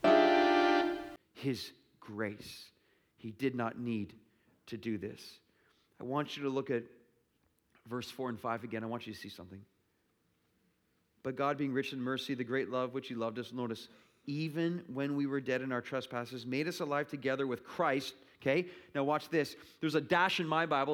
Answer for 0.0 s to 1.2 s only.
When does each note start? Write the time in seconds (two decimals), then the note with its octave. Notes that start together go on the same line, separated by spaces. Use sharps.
0.04 D4 D#4 F4 G4 G#4 E5